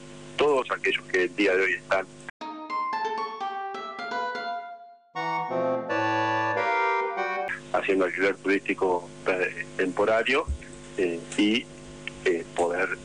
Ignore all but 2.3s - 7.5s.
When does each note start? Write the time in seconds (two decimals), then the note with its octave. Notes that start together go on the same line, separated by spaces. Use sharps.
2.41 D#4
2.70 C6
2.93 A5
3.05 A4
3.18 C#6
3.40 G4
3.74 E5
3.99 F5
4.11 B4
4.35 F5
5.16 E3 F#5 A#5 C#6
5.50 B2 F3 A3 C4
5.89 A2 B4 C#5 D5 A5
6.56 G4 A#4 B4 F5 G5
7.17 G3 F#4 F#5 G5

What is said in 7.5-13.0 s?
haciendo alquiler turístico eh, temporario eh, y eh, poder